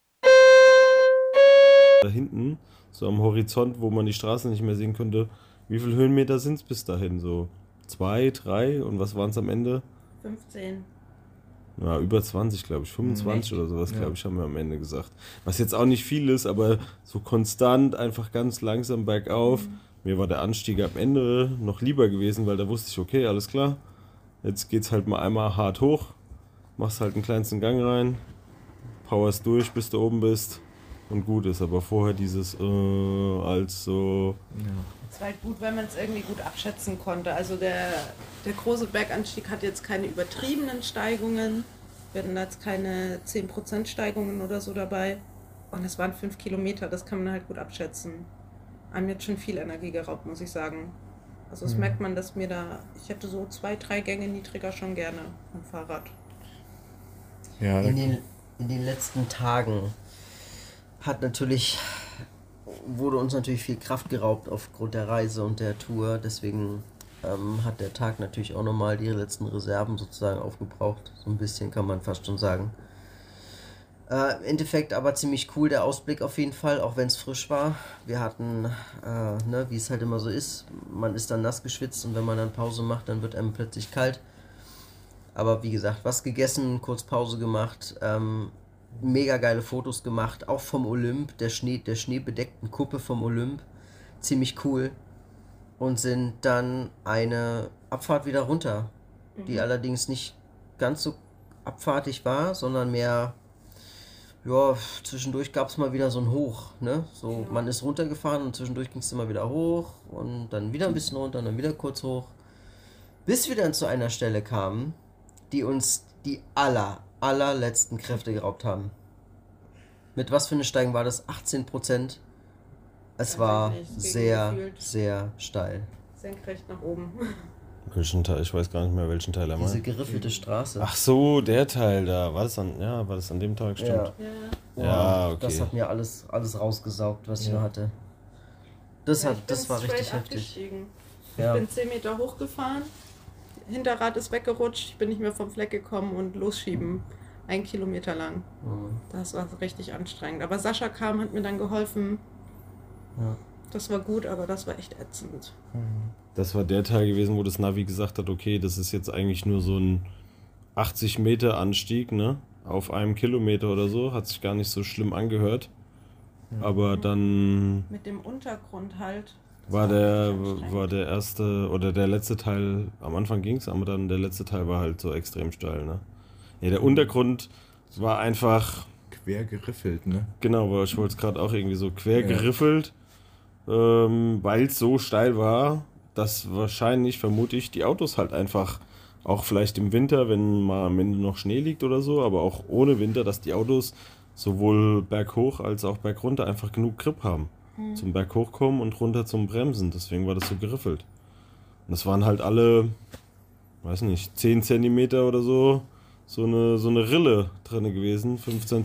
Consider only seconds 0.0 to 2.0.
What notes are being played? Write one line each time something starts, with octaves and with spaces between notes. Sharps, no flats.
C5
C#5